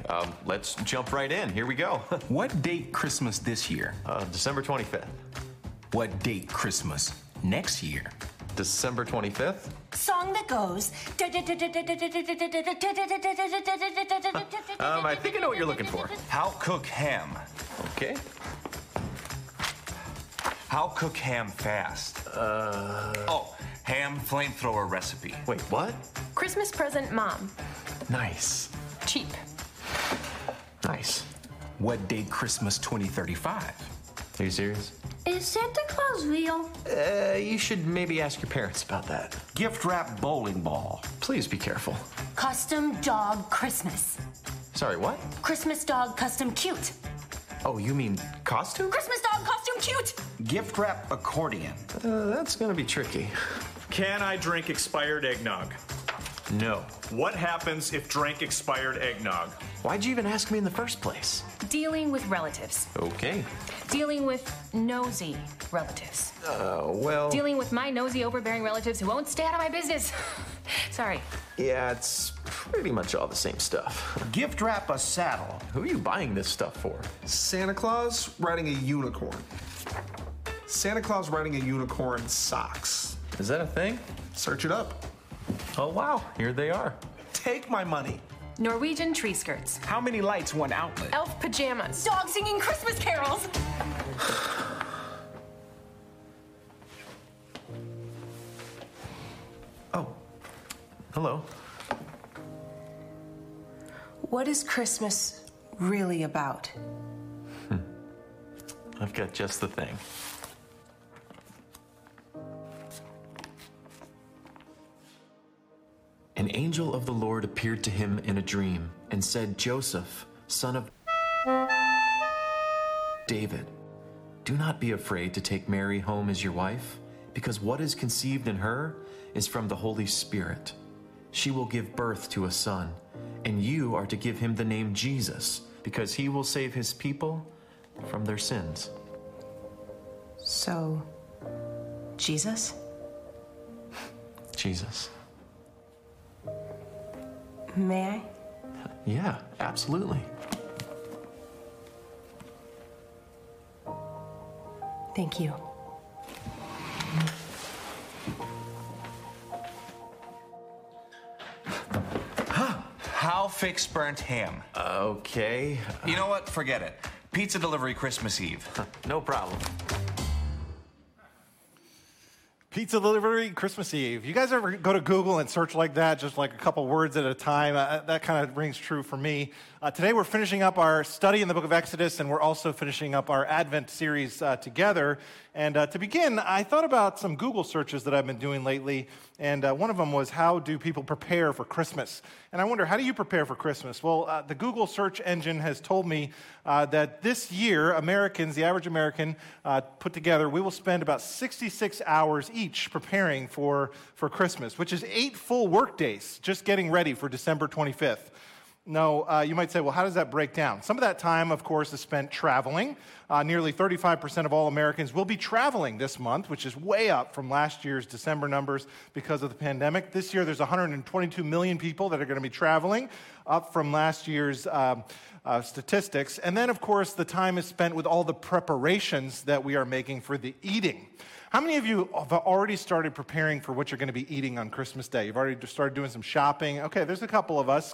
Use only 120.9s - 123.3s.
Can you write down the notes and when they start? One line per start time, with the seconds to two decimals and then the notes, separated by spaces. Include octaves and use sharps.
121.07 E5
121.46 C4
121.69 A5
122.21 D#5